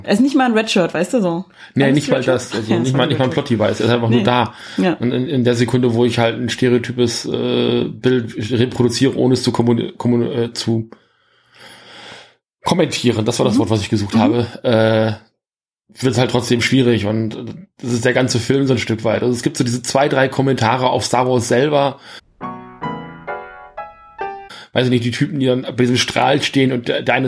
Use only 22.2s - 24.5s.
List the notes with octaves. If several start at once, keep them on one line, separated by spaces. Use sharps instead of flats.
B2 F#3 C#6
E2 C#3 E3 A#3 B5
F#4 G#4 B4 C#5 D5 F5
E5 G#5 E6
G4 A5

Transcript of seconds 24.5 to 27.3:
weiß ich nicht, die Typen, die dann bei diesem Strahl stehen und der, der eine